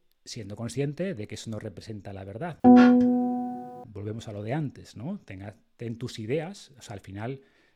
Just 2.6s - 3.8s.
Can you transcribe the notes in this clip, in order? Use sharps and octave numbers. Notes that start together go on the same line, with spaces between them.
B3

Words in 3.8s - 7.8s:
Volvemos a lo de antes, ¿no? Tenga, ten tus ideas, o sea, al final